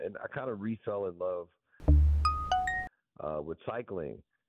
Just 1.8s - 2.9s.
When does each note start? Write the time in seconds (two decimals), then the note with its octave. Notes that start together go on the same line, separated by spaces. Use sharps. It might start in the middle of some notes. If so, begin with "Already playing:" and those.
1.88 D2
2.25 D#6
2.52 F#5
2.67 A#6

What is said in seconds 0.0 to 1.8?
And I kind of refell in love